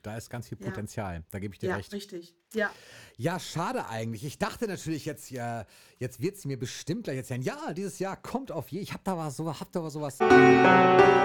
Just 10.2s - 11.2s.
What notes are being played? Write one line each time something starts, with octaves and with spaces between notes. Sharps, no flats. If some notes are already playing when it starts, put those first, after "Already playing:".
Already playing: A3 F#4 G4
C3 F#4
F#3 F#4
G3 G4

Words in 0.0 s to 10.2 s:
Da ist ganz viel Ja. Potenzial. Da gebe ich dir ja, recht. richtig. Ja, Ja, schade eigentlich. Ich dachte natürlich jetzt, ja, jetzt wird sie mir bestimmt gleich erzählen. Ja, dieses Jahr kommt auf jeden Ich habe da was, so, hab da was sowas